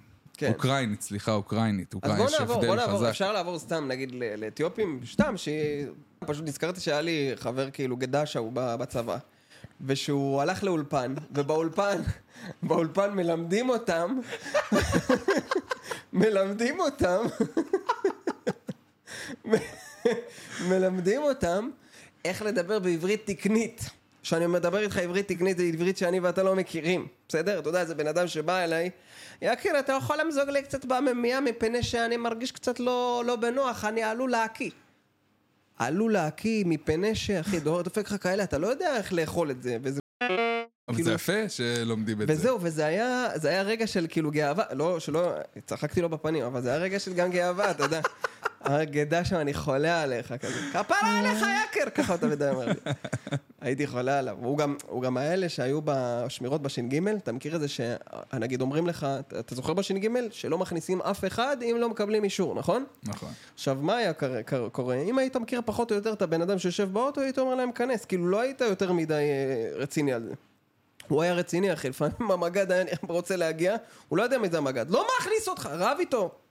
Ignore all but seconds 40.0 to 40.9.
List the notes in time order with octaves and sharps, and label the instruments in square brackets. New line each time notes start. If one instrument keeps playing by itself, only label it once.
[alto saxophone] B3
F#3
A#3